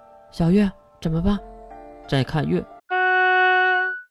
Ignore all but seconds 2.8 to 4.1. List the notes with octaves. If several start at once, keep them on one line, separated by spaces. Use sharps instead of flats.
F#4 F#6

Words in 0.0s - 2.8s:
小月，怎么办？再看月，